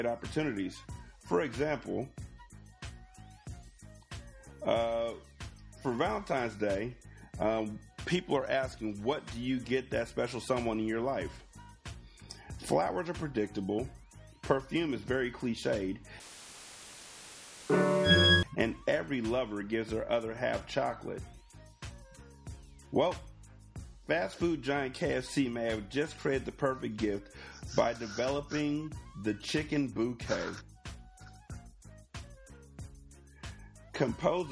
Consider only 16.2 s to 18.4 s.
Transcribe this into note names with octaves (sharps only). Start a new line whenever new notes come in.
D3 F#3 D4
F#2 F3 G#6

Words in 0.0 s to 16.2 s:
opportunities. For example, uh, for Valentine's Day, um, people are asking, what do you get that special someone in your life? Flowers are predictable, perfume is very cliched,